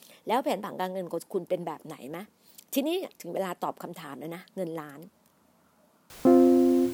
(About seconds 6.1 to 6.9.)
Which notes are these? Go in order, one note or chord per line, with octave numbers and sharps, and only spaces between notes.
C4 F4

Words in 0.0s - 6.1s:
แล้วแผนผังการเงินของคุณเป็นแบบไหนไหมทีนี้ถึงเวลาตอบคำถามแล้วนะ เงินล้าน